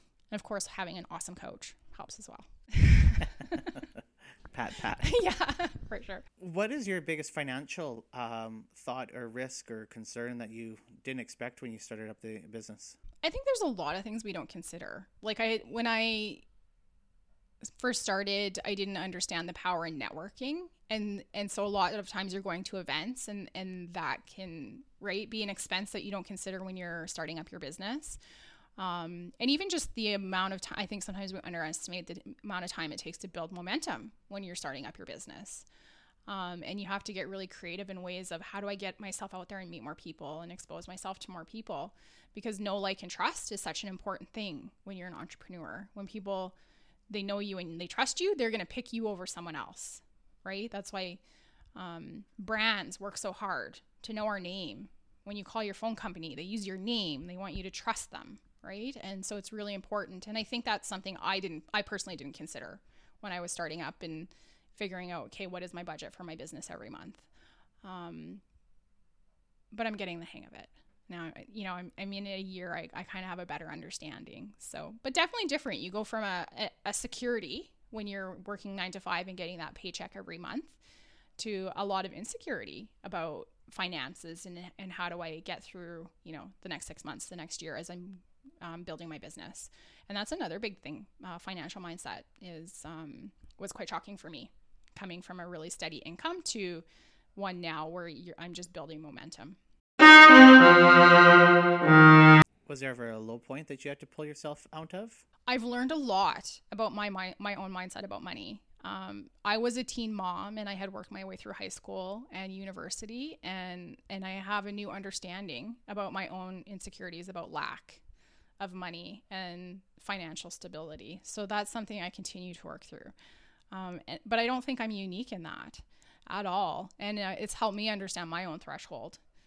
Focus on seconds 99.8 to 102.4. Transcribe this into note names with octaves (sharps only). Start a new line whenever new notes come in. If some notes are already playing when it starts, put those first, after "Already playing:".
D#4
C4
F3
D#3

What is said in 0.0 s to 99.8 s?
And of course, having an awesome coach helps as well. pat, pat. yeah, for sure. What is your biggest financial um, thought or risk or concern that you didn't expect when you started up the business? I think there's a lot of things we don't consider. Like I, when I first started, I didn't understand the power in networking. And and so a lot of times you're going to events and and that can right be an expense that you don't consider when you're starting up your business. Um, and even just the amount of time, I think sometimes we underestimate the amount of time it takes to build momentum when you're starting up your business. Um, and you have to get really creative in ways of how do I get myself out there and meet more people and expose myself to more people because know, like, and trust is such an important thing when you're an entrepreneur. When people they know you and they trust you, they're going to pick you over someone else, right? That's why um, brands work so hard to know our name. When you call your phone company, they use your name. They want you to trust them, right? And so it's really important. And I think that's something I didn't, I personally didn't consider when I was starting up and figuring out, okay, what is my budget for my business every month? Um, but I'm getting the hang of it now you know i'm, I'm in a year i, I kind of have a better understanding so but definitely different. You go from a, a, a security when you're working nine to five and getting that paycheck every month to a lot of insecurity about finances and, and how do i get through you know the next six months the next year as i'm um, building my business. And that's another big thing uh, financial mindset is um, was quite shocking for me coming from a really steady income to one now where i'm just building momentum